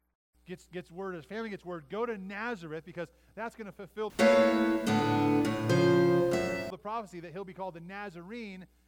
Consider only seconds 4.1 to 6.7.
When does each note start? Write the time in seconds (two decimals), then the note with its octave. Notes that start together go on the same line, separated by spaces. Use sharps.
4.19 A3 A#3 E4 B4 C#5 F5
4.87 A2 D3 B3 D4
5.45 A2
5.69 C#3 F3 C5
6.31 F#2 E5